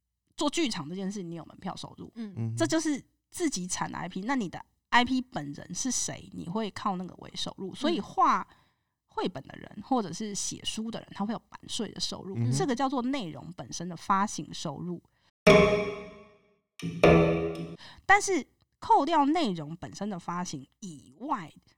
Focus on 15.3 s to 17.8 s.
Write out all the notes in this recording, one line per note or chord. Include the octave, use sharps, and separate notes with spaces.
G#3 C#6
E2